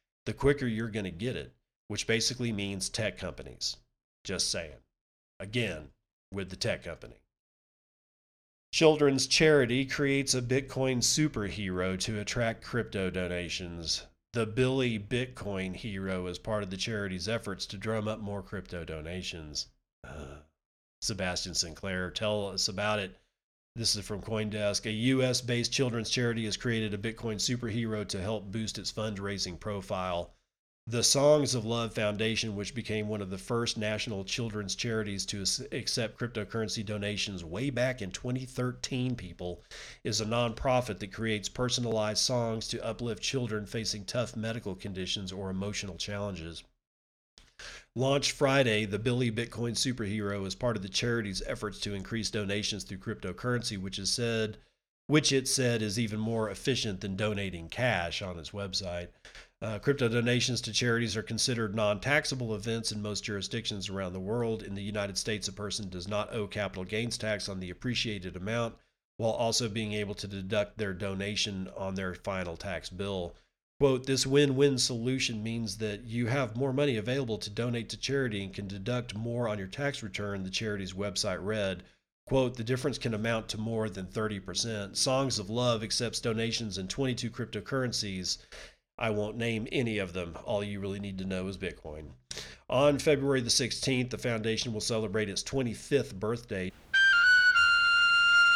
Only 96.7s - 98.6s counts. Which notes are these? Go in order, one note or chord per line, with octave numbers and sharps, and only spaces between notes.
G6
F6
F#6
F6